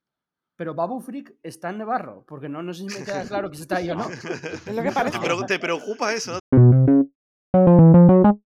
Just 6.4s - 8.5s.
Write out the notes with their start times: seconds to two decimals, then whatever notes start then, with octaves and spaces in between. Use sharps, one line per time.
6.52 C3
6.57 B2
6.72 C3
6.87 C#3
7.54 F#3
7.67 F3
7.79 E3
7.94 F3
8.09 F#3
8.24 G#3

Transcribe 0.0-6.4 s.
Pero Babu Freak está en Nevarro, porque no, no sé si me queda claro que se está ahí o no. Es lo que parece. Pero te preocupa eso, ¿no?